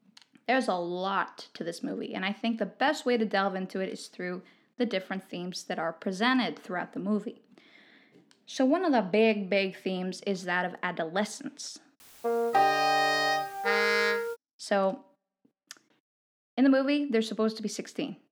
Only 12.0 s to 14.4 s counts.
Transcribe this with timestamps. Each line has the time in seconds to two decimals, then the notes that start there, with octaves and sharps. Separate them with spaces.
12.24 A#3
12.55 D3 G4 D#5
13.65 G#3 A#4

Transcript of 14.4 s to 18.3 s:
So, in the movie, they're supposed to be 16,